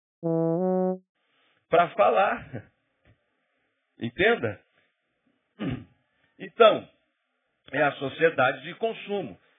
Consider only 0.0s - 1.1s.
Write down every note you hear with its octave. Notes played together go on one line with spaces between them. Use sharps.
E3
F#3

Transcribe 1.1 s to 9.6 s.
para falar. Entenda? Então, é a sociedade de consumo.